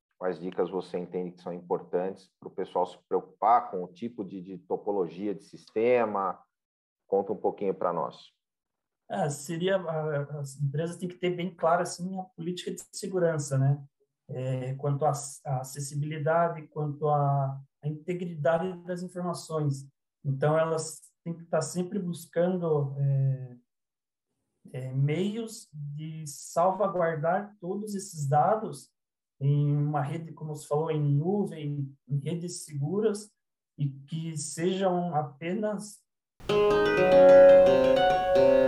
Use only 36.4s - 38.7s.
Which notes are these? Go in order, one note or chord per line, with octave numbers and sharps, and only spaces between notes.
G#3
D#4
B4
F#3
C#4
B4
C5
C3
C#5
F#5
C#5
C3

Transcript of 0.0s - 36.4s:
quais dicas você entende que são importantes para o pessoal se preocupar com o tipo de, de topologia de sistema, conta um pouquinho para nós. É, seria, as empresas têm que ter bem clara assim, a política de segurança, né, é, quanto à acessibilidade, quanto à, integridade das informações. Então, elas têm que estar sempre buscando é, é, meios de salvaguardar todos esses dados em uma rede, como você falou, em nuvem, em redes seguras, e que sejam apenas